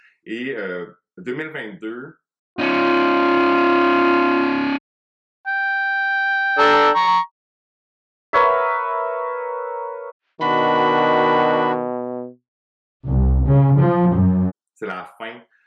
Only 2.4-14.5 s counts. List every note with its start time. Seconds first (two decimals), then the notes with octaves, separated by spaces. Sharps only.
2.59 C#4 D#4 F4
5.47 G5
6.59 D4 A4 A#5
6.95 A#5 C#6
8.33 A#4 B4 C#5 E5
10.41 B2 D#3 D4 F#4 B5
13.04 C2
13.45 C#3
13.76 F3
14.11 F#2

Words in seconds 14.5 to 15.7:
c'est la fin